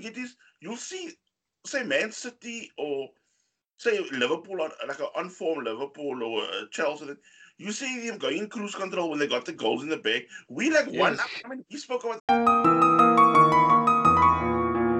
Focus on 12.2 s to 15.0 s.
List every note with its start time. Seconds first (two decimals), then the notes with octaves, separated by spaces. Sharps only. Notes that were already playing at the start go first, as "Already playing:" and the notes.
12.29 A#3 G5
12.47 D#6
12.64 E3 E6
12.82 D#6
12.99 A#3 D#6
13.17 C#6
13.34 D#3 C#6
13.52 B5
13.70 A#3 C#6
13.87 D#6
14.05 E2 D#6
14.17 B5
14.22 C#6
14.41 A#2
14.75 A#2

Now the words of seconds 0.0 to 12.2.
get is you'll see, say, Man City or say Liverpool, or like an unformed Liverpool or Chelsea, you see them going cruise control when they got the goals in the bag. We like yes. one. I mean, we spoke about